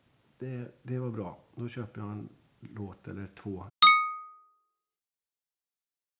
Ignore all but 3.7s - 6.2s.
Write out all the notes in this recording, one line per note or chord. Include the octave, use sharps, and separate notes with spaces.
D#6 C#7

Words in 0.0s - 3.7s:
det, det var bra. Då köper jag en låt eller två.